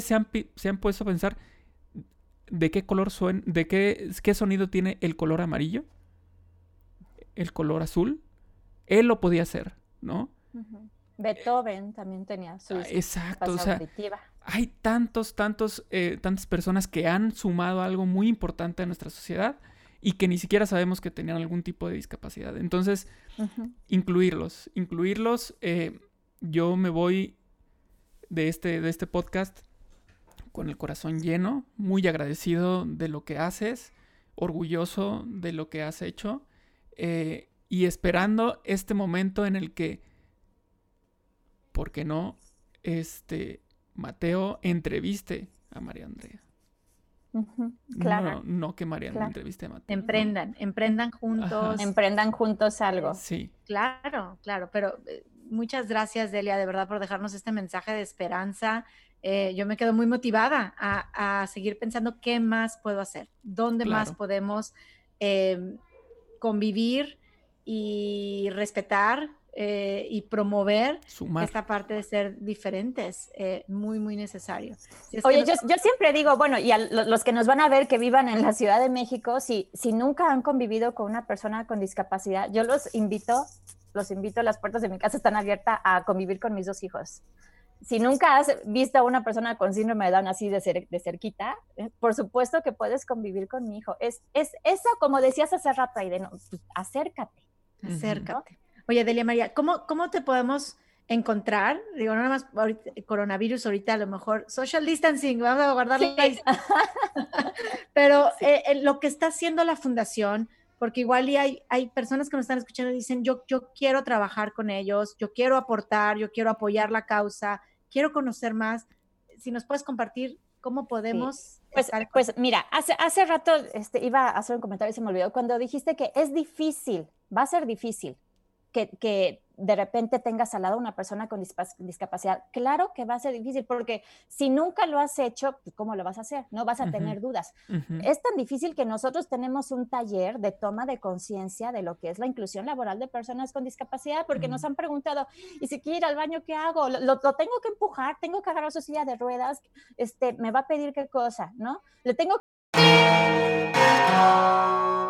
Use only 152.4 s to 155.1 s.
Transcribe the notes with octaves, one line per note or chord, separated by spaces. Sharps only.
G#2 E3 A#4
C3 A#3 C4
B2 F#3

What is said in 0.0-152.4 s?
se han, se han puesto a pensar de qué color suena, de qué, qué sonido tiene el color amarillo? el color azul, él lo podía hacer, ¿no? Beethoven también tenía su ah, Exacto, o sea, hay tantos, tantos, eh, tantas personas que han sumado algo muy importante a nuestra sociedad y que ni siquiera sabemos que tenían algún tipo de discapacidad. Entonces, incluirlos, incluirlos. Eh, yo me voy de este, de este podcast con el corazón lleno, muy agradecido de lo que haces, orgulloso de lo que has hecho eh, y esperando este momento en el que, ¿por qué no? Este, Mateo entreviste a María Andrea. claro. No, que María Andrea entreviste a Mateo. Emprendan, emprendan juntos. Emprendan juntos algo. Sí. Claro, claro, pero eh, muchas gracias, Delia, de verdad, por dejarnos este mensaje de esperanza. Eh, yo me quedo muy motivada a, seguir pensando qué más puedo hacer, dónde más podemos convivir y respetar eh, y promover esta parte de ser diferentes, eh, muy, muy necesario. Oye, yo, siempre digo, bueno, y a los que nos van a ver que vivan en la Ciudad de México, si, si nunca han convivido con una persona con discapacidad, yo los invito, los invito, las puertas de mi casa están abiertas a convivir con mis dos hijos si nunca has visto a una persona con síndrome de Down así de, de cerquita, eh, por supuesto que puedes convivir con mi hijo. Es, es eso, como decías hace rato, Aide, no, pues, acércate. Acércate. Oye, Delia María, ¿cómo, ¿cómo te podemos encontrar? Digo, no nada más ahorita, coronavirus, ahorita a lo mejor social distancing, vamos a guardar Pero eh, lo que está haciendo la fundación, porque igual y hay, hay personas que nos están escuchando y dicen, yo, yo quiero trabajar con ellos, yo quiero aportar, yo quiero apoyar la causa, quiero conocer más. Si nos puedes compartir cómo podemos... Pues, pues mira, hace, hace rato este, iba a hacer un comentario y se me olvidó, cuando dijiste que es difícil, va a ser difícil que, que de repente tengas al lado una persona con discapacidad, claro que va a ser difícil, porque si nunca lo has hecho, pues, ¿cómo lo vas a hacer? No vas a tener dudas. Es tan difícil que nosotros tenemos un taller de toma de conciencia de lo que es la inclusión laboral de personas con discapacidad, porque nos han preguntado, ¿y si quiero ir al baño, qué hago? ¿Lo, tengo que empujar? ¿Tengo que agarrar su silla de ruedas? Este, ¿Me va a pedir qué cosa? ¿No? ¿Le tengo